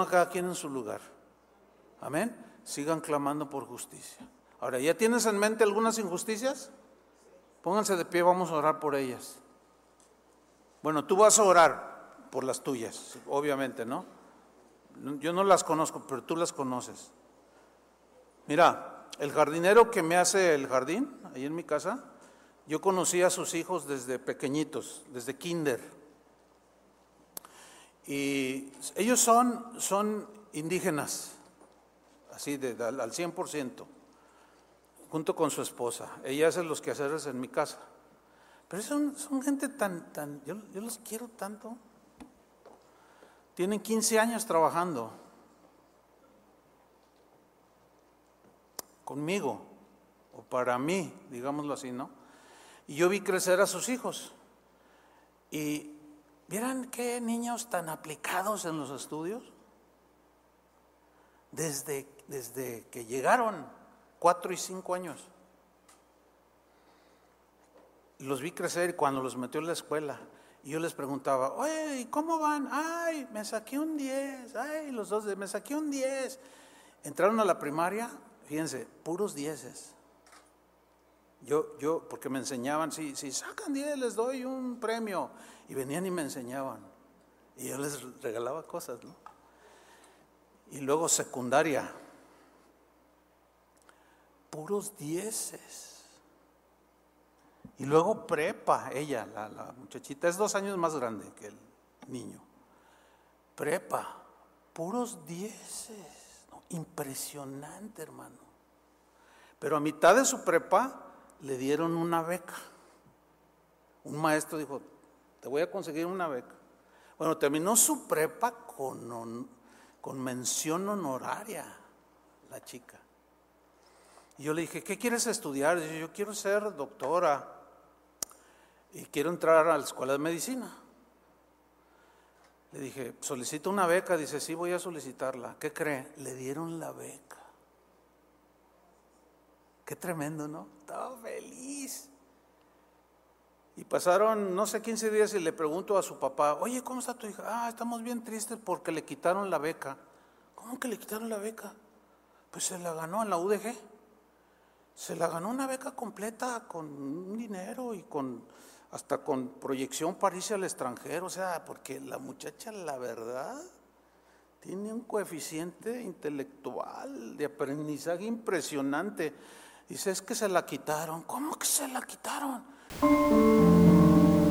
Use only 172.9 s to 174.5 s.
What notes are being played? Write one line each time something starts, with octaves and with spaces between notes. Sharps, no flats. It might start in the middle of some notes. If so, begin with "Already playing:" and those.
D4 C6
A3
F2
D#3
D4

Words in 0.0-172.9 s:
a cada quien en su lugar. Amén. Sigan clamando por justicia. Ahora, ¿ya tienes en mente algunas injusticias? Pónganse de pie, vamos a orar por ellas. Bueno, tú vas a orar por las tuyas, obviamente, ¿no? Yo no las conozco, pero tú las conoces. Mira, el jardinero que me hace el jardín, ahí en mi casa, yo conocí a sus hijos desde pequeñitos, desde kinder. Y ellos son, son indígenas, así de, al, al 100%, junto con su esposa. Ella hace los quehaceres en mi casa. Pero son, son gente tan, tan, yo, yo los quiero tanto. Tienen 15 años trabajando conmigo, o para mí, digámoslo así, ¿no? Y yo vi crecer a sus hijos. Y vieran qué niños tan aplicados en los estudios. Desde, desde que llegaron, cuatro y cinco años los vi crecer cuando los metió en la escuela. Y yo les preguntaba, oye, ¿cómo van? Ay, me saqué un 10. Ay, los dos, me saqué un 10. Entraron a la primaria, fíjense, puros dieces. Yo, yo, porque me enseñaban, si, si sacan 10 les doy un premio. Y venían y me enseñaban. Y yo les regalaba cosas, ¿no? Y luego secundaria, puros dieces. Y luego prepa, ella, la, muchachita, es dos años más grande que el niño. Prepa, puros dieces. Impresionante, hermano. Pero a mitad de su prepa le dieron una beca. Un maestro dijo, te voy a conseguir una beca. Bueno, terminó su prepa con, con mención honoraria, la chica. Y yo le dije, ¿qué quieres estudiar? Dice, yo quiero ser doctora y quiero entrar a la escuela de medicina. Le dije, solicito una beca. Dice, sí, voy a solicitarla. ¿Qué cree? Le dieron la beca. Qué tremendo, ¿no? Estaba feliz. Y pasaron, no sé, 15 días y le pregunto a su papá, oye, ¿cómo está tu hija? Ah, estamos bien tristes porque le quitaron la beca. ¿Cómo que le quitaron la beca? Pues se la ganó en la UDG. Se la ganó una beca completa con un dinero y con hasta con proyección para irse al extranjero, o sea, porque la muchacha, la verdad, tiene un coeficiente intelectual de aprendizaje impresionante. Dice, es que se la quitaron. ¿Cómo que se la quitaron?